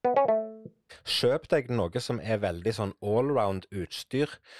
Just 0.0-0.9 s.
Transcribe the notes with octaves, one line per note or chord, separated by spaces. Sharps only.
B3
C#4
A3